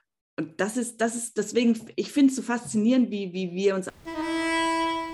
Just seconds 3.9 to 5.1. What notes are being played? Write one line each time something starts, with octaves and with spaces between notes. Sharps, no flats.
E4
D#4
E4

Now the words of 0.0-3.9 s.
Und das ist, das ist deswegen, ich finde es so faszinierend, wie, wie wir uns